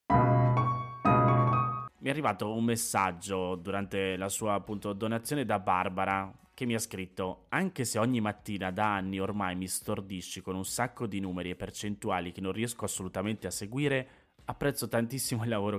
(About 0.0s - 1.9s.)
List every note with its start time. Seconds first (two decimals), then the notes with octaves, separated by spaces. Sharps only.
0.10 C#2 B2 B5
0.57 C#6
1.05 C#2 B2 D#6
1.28 C#6
1.47 C#6
1.53 D#6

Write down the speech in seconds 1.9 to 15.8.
mi è arrivato un messaggio durante la sua appunto donazione da Barbara che mi ha scritto anche se ogni mattina da anni ormai mi stordisci con un sacco di numeri e percentuali che non riesco assolutamente a seguire, apprezzo tantissimo il lavoro